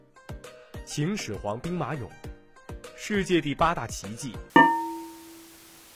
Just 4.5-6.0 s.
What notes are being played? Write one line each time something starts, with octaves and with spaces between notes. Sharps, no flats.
E4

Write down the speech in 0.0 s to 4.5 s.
秦始皇兵马俑，世界第八大奇迹。